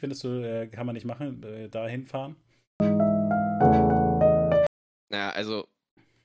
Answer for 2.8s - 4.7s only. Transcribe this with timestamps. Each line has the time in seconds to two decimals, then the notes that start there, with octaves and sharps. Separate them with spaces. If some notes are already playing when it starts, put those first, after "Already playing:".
Already playing: G#2 E3 G#3 D#5
3.00 E5
3.31 F5
3.61 E2 C#3 E3 A3 F#5
3.90 F#5
4.21 D#5
4.52 D5